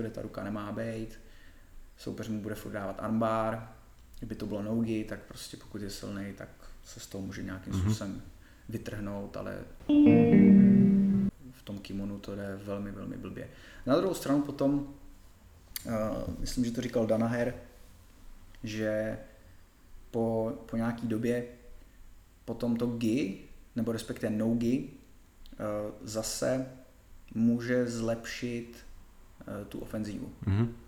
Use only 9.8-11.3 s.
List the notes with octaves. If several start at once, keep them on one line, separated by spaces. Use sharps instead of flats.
D4
A2 E3 A#3
G3
C3 F3
A#2 F3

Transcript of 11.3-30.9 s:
v tom kimonu to jde velmi, velmi blbě. Na druhou stranu potom, uh, myslím, že to říkal Danaher, že po, po nějaký době potom to gi, nebo respektive no gi, eh, zase může zlepšit eh, tu ofenzívu, Mhm.